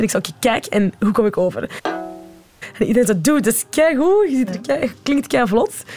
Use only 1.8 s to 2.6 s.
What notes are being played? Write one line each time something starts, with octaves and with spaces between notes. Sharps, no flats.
E3 F#3